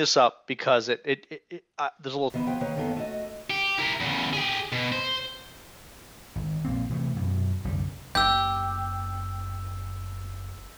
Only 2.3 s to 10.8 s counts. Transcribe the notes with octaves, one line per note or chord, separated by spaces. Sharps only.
D#3 E3 B3
F3 B3 G#4 G5
D#3 A#3 B4 C#5
F#2 D#3 A#3 B3 A4
A3 F#4 D#5
G4
E4 A#4
E2 C#3
G4 G#4
B2
C5
G#1
A#1 A#3 C4
C3 E3 F#3 A3
F#2 B2
G1 C2 F#2 G3
F#1 G4 E6 G6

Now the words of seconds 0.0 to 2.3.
this up because it, it, it, it uh, there's a little